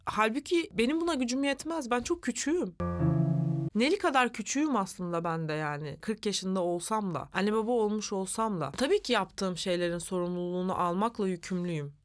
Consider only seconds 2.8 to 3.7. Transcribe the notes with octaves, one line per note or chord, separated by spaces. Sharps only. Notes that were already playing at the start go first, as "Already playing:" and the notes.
Already playing: F2 D6
C#3 E3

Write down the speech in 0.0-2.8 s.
Halbuki benim buna gücüm yetmez. Ben çok küçüğüm.